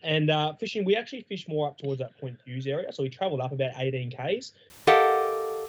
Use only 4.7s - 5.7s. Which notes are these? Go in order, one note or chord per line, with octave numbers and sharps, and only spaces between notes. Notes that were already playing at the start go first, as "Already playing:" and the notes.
G4 A4 A#4 D#5 F5 F#5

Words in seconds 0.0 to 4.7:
And uh, fishing, we actually fished more up towards that Point Hughes area. So we travelled up about 18 k's,